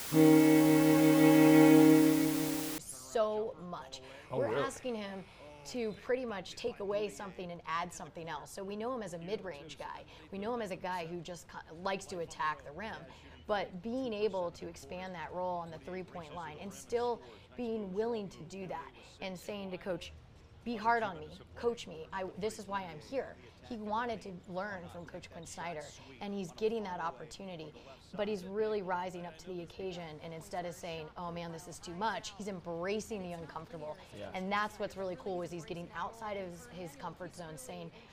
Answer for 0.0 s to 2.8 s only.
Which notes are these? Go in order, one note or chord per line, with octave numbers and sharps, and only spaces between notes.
D#3 C#4